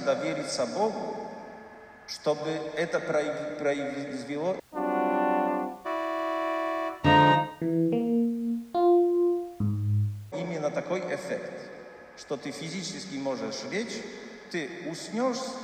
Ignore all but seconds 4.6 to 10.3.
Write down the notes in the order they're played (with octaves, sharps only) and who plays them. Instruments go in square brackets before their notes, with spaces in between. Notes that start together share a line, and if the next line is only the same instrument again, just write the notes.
[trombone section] F#3 G3 C4 D4 F4 F#4
[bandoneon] E4 F#4 D5
[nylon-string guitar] D3 G#3 [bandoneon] F3 D#4 [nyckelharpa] A#5
[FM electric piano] E3
A#3
F4
G#2